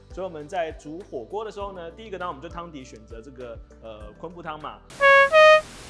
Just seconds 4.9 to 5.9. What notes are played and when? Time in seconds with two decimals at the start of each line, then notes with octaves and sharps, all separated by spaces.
5.01 C#5
5.33 D#5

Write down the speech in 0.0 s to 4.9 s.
所以我们在煮火锅的时候呢，第一个呢我们就汤底选择这个呃昆布汤嘛。